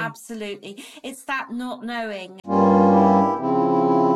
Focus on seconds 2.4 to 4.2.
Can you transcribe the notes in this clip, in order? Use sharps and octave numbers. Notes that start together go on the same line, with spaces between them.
G2 G3 A#3 C#4 F4
E4 G4
C#3 F3 C4 E4
E4
E4
E4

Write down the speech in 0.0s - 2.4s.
absolutely. It's that not knowing.